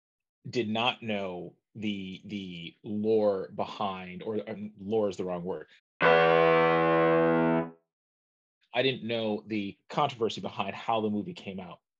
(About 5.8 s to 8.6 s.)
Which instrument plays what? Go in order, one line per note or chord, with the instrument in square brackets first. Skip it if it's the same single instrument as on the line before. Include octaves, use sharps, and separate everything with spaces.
[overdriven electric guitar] E2 B3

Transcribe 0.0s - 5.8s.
did not know the the lore behind or um, lore is the wrong word.